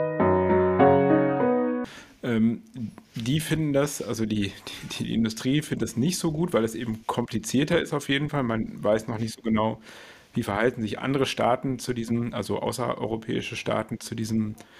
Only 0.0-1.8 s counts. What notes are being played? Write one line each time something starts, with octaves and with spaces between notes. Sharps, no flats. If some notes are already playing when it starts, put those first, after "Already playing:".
Already playing: D#3 B4 D#5
F#2
F#3
C#3 C#5 F#5
D#4
B3